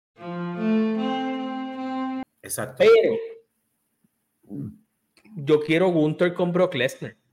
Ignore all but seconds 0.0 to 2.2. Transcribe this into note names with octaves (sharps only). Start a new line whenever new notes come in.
F3
A3
C4
C4
C4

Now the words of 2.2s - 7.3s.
Exacto. Pero yo quiero Gunther con Brock Lesnar.